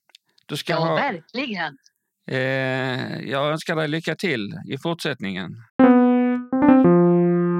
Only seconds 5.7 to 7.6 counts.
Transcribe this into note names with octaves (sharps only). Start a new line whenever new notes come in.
C4
B3
C4
D4
C4
F3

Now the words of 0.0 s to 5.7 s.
Du ska ja ha, verkligen. Eh, jag önskar dig lycka till i fortsättningen